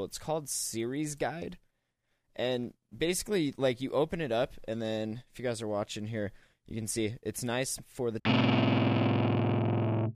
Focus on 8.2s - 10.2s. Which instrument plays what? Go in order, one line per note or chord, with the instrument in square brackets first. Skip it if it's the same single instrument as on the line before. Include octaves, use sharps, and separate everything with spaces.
[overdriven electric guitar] A2 C3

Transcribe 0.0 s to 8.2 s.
It's called Series Guide, and basically, like you open it up, and then if you guys are watching here, you can see it's nice for the